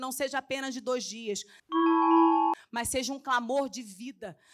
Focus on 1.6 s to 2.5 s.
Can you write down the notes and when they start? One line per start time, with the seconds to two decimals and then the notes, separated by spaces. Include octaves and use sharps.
1.72 E4 C#6
1.86 A5
2.02 G#5
2.11 B5
2.17 A5
2.32 A5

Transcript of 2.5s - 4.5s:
mas seja um clamor de vida,